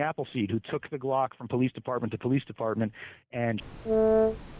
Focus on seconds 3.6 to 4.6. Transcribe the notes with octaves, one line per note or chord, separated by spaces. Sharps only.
A3